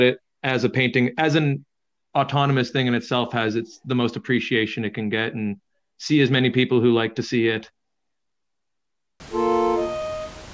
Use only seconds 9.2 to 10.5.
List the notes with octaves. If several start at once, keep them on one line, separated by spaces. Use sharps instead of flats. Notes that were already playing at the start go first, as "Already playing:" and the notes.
A#3 F4 A4
D#5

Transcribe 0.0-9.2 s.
it as a painting as an autonomous thing in itself has its the most appreciation it can get and see as many people who like to see it.